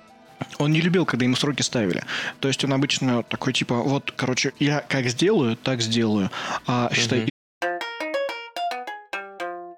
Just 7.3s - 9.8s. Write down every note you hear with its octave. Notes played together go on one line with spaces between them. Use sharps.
F3
A#4
D#4
C#5
A#4
F5
B3
G#4
G3
F3